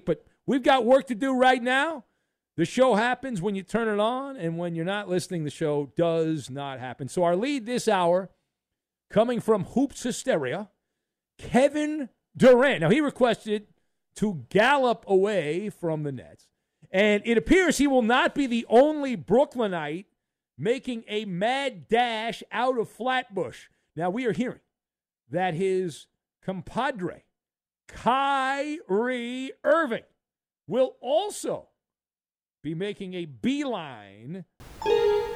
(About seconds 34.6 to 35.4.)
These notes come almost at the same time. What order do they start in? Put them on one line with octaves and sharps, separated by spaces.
A5 G#4 A#4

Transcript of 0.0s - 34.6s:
But we've got work to do right now. The show happens when you turn it on, and when you're not listening, the show does not happen. So our lead this hour, coming from Hoops Hysteria, Kevin Durant. Now, he requested to gallop away from the Nets. And it appears he will not be the only Brooklynite making a mad dash out of Flatbush. Now, we are hearing that his compadre, Kyrie Irving, will also be making a beeline